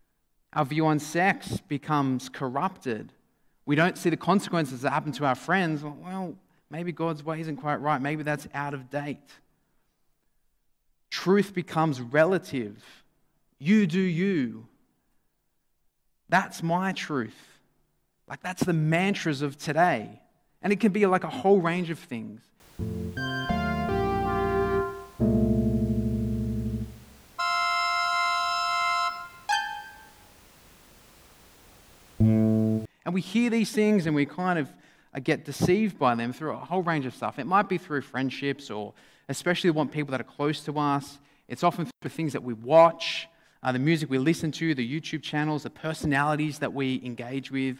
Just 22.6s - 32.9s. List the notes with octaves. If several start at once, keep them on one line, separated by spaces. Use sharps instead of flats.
F2 A2
C3 F4 G6
D#2 F#3 A3 F5
A#1 F#2 A2 G4
F4
C2 A#2 G#3 A3
F5 C6 E6
G#5 A5 G6
A2